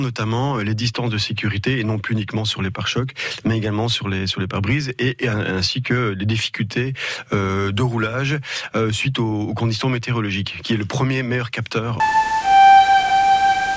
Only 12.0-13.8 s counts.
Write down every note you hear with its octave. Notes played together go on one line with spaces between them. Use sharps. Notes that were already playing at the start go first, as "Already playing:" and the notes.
Already playing: A5
G5
G5